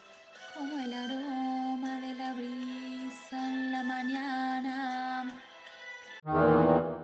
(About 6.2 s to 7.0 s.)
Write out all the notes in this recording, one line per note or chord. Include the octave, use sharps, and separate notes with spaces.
E2 A#2 D#3 E3